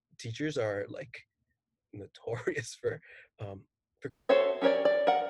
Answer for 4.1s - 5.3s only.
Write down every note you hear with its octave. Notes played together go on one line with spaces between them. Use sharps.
F#4 A4 C5 C#5 E5
C#4 G4 A#4 C#5 D5
D5
A#4 F#5